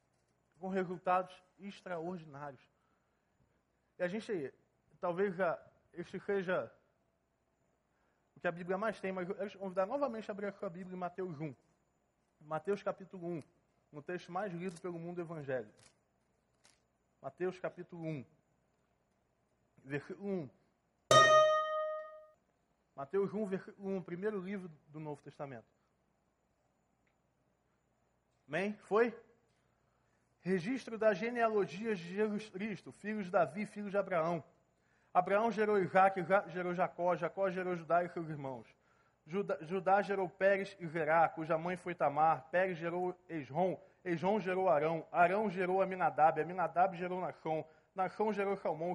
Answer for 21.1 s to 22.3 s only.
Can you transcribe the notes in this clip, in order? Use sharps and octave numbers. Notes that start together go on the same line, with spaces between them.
D#5